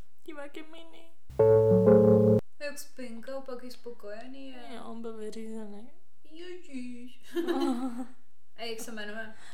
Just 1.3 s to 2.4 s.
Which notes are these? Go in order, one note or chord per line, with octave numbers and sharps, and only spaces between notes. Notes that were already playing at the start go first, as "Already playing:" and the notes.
Already playing: C2
A2 A4 C#5
A2
F#3
A3 G#4 C5
A2
A2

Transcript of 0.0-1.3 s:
Diváky mini.